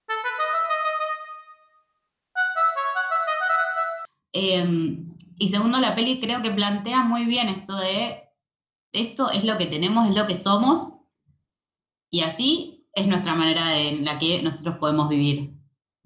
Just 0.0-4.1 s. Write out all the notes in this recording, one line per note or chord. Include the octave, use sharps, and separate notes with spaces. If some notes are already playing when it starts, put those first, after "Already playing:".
A4
B4
D#5
E5
D#5
D#5
D#5
F#5
E5
C#5
F#5
E5
D#5
F#5
E5
F#5
E5